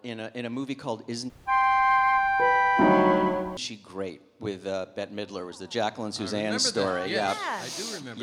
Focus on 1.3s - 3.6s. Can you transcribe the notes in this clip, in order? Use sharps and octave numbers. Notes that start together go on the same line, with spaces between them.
G5 C6
B4 B5
D2 F#3 G3 D#4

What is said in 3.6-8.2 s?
She Great with uh, Bette Midler. It was the Jacqueline I Susann story. That. Yeah. Yes, I do remember